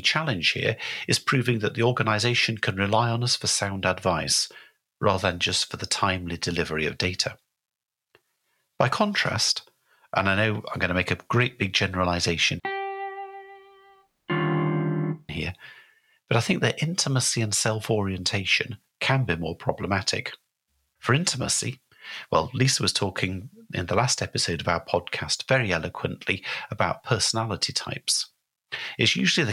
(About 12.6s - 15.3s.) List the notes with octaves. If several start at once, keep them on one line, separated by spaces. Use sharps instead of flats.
G4
D3 D#3 G3 C#4 F4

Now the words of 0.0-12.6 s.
challenge here is proving that the organisation can rely on us for sound advice, rather than just for the timely delivery of data. By contrast, and I know I'm going to make a great big generalisation